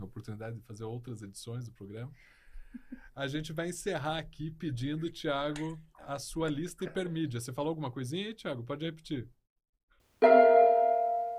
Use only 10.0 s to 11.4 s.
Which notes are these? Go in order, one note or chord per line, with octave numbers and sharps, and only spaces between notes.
A#4 E5 F5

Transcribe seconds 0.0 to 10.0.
oportunidade de fazer outras edições do programa. A gente vai encerrar aqui pedindo, Tiago, a sua lista hipermídia. Você falou alguma coisinha aí, Tiago? Pode repetir.